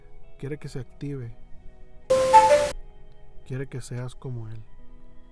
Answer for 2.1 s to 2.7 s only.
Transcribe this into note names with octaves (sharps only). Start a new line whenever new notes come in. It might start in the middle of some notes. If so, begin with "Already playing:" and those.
Already playing: C5
A5
D5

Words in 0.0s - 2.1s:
quiere que se active.